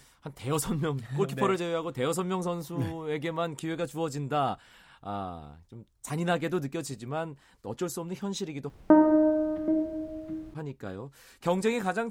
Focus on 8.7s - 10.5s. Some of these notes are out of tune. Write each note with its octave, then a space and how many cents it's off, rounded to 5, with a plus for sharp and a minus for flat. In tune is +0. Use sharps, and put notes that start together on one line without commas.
D#4 -10
D#4 +20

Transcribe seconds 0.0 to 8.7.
한 대여섯 명 골키퍼를 제외하고 대여섯 명 선수에게만 기회가 주어진다. 아, 좀 잔인하게도 느껴지지만 또 어쩔 수 없는 현실이기도